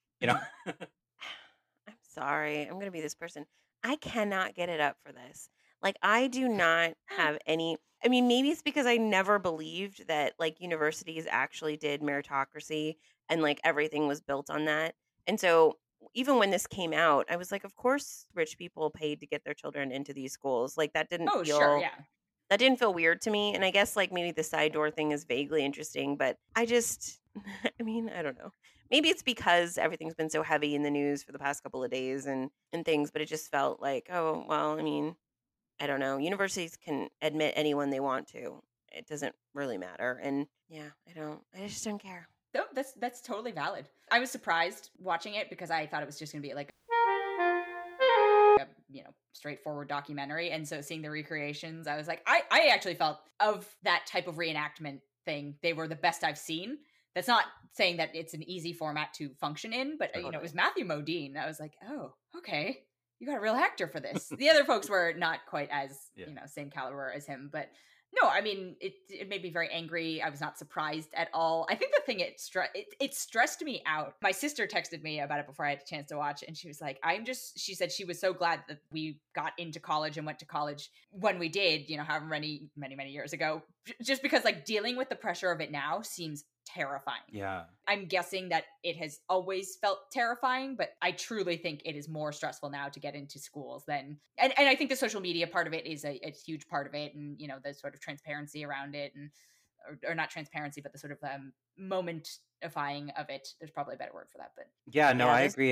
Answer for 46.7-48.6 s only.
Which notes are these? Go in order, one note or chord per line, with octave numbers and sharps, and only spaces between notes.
A#4
G4
F4
C5
A#4
G#4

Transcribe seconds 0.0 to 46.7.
You know. I'm sorry. I'm gonna be this person. I cannot get it up for this. Like I do not have any I mean, maybe it's because I never believed that like universities actually did meritocracy and like everything was built on that. And so even when this came out, I was like, of course rich people paid to get their children into these schools. Like that didn't oh, feel sure, yeah. That didn't feel weird to me. And I guess like maybe the side door thing is vaguely interesting, but I just I mean, I don't know. Maybe it's because everything's been so heavy in the news for the past couple of days and and things, but it just felt like, oh, well, I mean, I don't know. Universities can admit anyone they want to. It doesn't really matter. And yeah, I don't. I just don't care. No, that's that's totally valid. I was surprised watching it because I thought it was just going to be like